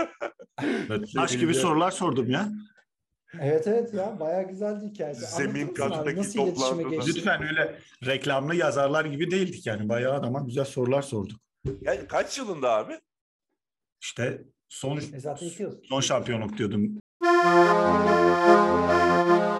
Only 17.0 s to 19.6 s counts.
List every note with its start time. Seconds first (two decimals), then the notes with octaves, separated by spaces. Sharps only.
17.23 F4
17.44 F3
17.64 G#3
17.84 F2
18.05 F4
18.26 F3
18.47 G#3
18.67 F2
18.88 F4
19.09 F3
19.29 G#3